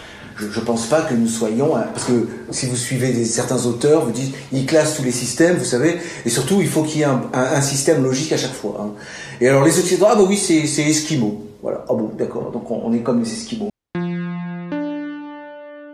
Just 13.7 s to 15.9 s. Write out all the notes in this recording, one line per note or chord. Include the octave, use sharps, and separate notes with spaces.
F3
D4